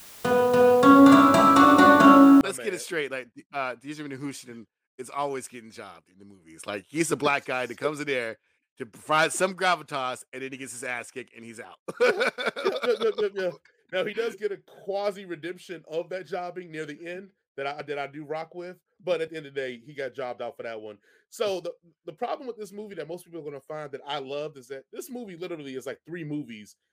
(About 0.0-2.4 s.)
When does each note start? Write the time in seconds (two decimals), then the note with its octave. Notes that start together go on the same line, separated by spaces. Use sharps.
0.25 B3
0.53 B3
0.83 C#4
1.06 D4
1.11 C#4 E4
1.34 E4 G4
1.56 D4 F#4
1.78 D4 F#4
2.00 C#4 E4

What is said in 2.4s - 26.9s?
Let's get it straight. Like uh, is always getting jobbed in the movies. Like he's a black guy that comes in there to provide some gravitas, and then he gets his ass kicked and he's out. yeah, yeah, yeah, now he does get a quasi redemption of that jobbing near the end that I that I do rock with. But at the end of the day, he got jobbed out for that one. So mm. the, the problem with this movie that most people are going to find that I loved is that this movie literally is like three movies